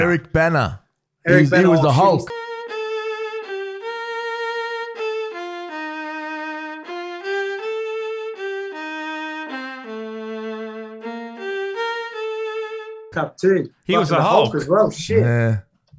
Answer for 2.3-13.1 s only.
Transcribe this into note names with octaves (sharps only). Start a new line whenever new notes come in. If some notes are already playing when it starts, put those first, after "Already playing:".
Already playing: A#4
A4
G4
A#4
A4
F4
D#4
F4
G4
A4
G4
D#4
C4
A3
A#3
G4
A#4
A4